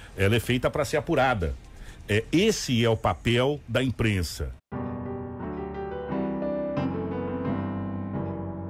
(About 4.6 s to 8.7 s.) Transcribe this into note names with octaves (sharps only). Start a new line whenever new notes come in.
F#1 E2 B2 G3 G4
G4
D2 D3 F#3 F#4
G4
G4
B4
C2 C3 E3 G3 F#4
D4
F#1 F#2 E3 C4
A3
B3
C4
G1 G2 E3 G3 C4
F#1 F#2 E3 G3